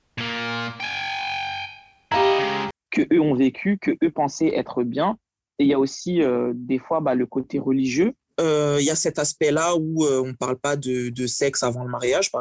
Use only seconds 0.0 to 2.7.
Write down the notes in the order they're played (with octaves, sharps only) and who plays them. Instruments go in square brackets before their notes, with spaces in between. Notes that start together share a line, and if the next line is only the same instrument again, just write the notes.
[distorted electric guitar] A#2 A#3
G5 G#5
[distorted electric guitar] E4 D#5 [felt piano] G4 F5 A#5
[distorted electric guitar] C#3 G#3